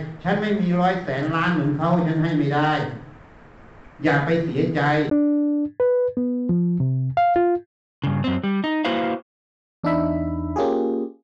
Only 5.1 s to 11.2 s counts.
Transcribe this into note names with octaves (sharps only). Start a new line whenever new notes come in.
D4
B4
B3
F3
C3
F5
F4
G2 C#3
F#2 C4
G3
D#4
A#3 E4 F#4 B4 C5 F5
E2 D4 D#4 E5 B5
A#3 C#4 F4 G4 G#4